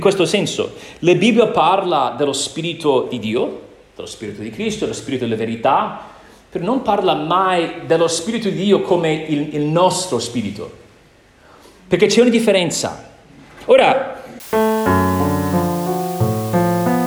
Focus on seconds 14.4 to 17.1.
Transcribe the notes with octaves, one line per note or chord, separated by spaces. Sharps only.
A3
F#2
D3
F3
F#4
A2
F3
B3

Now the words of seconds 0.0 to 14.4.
questo senso. La Bibbia parla dello spirito di Dio, dello spirito di Cristo, dello spirito della verità, però non parla mai dello spirito di Dio come il, il nostro spirito. Perché c'è una differenza. Ora,